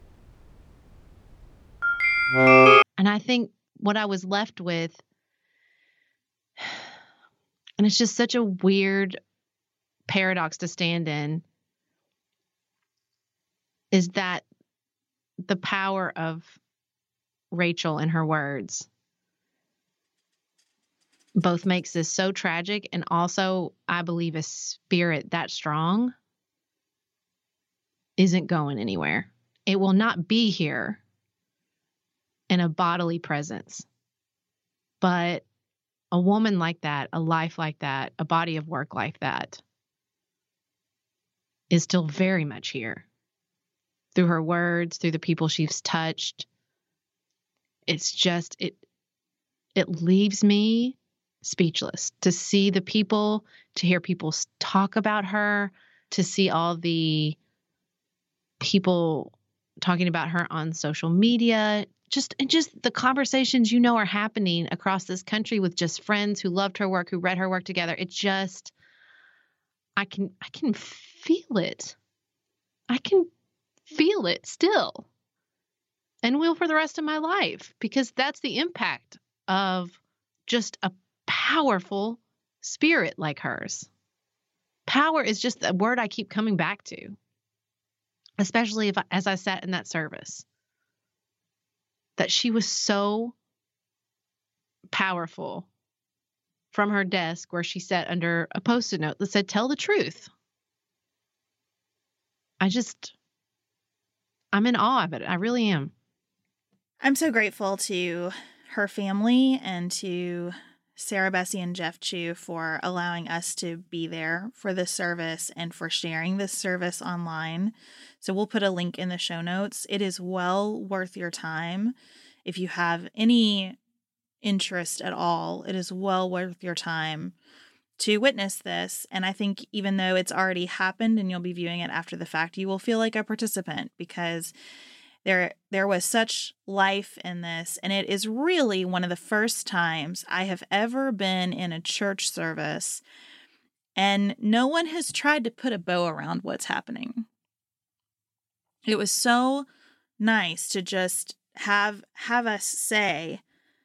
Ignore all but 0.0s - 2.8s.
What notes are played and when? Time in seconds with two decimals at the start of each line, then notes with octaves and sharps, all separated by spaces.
1.82 F6
2.00 C7 D7
2.29 C3
2.47 D6 D7 E7
2.66 G#4 C#7 D#7 G7